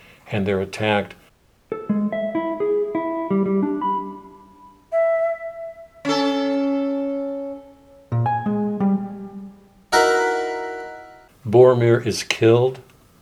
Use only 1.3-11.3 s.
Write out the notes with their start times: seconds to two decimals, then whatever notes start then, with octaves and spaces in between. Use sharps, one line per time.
1.72 A4
1.89 G#3
2.12 E5
2.35 E4
2.60 G#4
2.95 E4
3.31 G3
3.46 G3
3.63 D4
3.81 B5
4.92 E5
6.05 C#4 A4
8.12 A#2
8.26 G#5
8.46 G#3
8.80 G3
9.92 D#4 E4 F#4 A#4 B4 E5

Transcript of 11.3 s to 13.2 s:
Boromir is killed